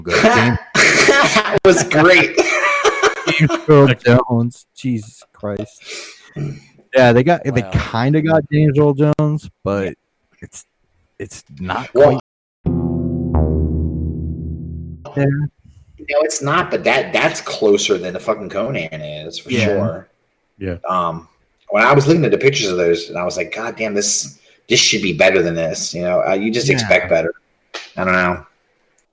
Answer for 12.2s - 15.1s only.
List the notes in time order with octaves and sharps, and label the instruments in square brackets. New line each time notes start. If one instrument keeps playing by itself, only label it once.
[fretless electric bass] E2 C3 F3
[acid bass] D#2